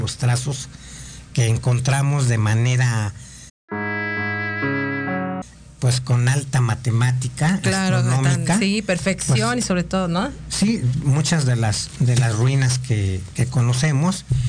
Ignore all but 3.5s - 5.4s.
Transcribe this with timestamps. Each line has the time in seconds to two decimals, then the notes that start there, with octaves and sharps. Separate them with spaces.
3.71 G#2 E4
4.17 G#2
4.62 C#3
5.07 F#3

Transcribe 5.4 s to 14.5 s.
pues con alta matemática claro, sí, perfección pues, y sobre todo, ¿no? Sí, muchas de las de las ruinas que, conocemos